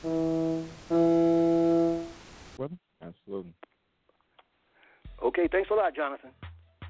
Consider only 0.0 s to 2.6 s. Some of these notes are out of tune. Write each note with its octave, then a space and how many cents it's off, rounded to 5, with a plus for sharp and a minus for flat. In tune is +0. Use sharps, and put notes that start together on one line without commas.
E3 -25
E3 +25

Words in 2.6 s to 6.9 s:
brother. Absolutely. Okay, thanks a lot, Jonathan.